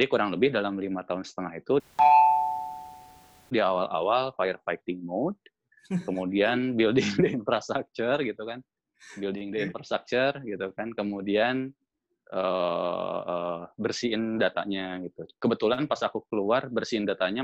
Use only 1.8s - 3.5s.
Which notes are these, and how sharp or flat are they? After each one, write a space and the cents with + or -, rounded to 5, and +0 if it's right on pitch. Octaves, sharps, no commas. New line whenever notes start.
F#5 +0 A5 +0